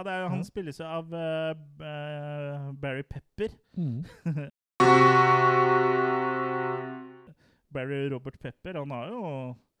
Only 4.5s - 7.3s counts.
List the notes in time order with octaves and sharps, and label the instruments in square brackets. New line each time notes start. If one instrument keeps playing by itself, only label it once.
[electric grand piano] C3 F#4 C#6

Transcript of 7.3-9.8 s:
Barry Robert Pepper. Han har jo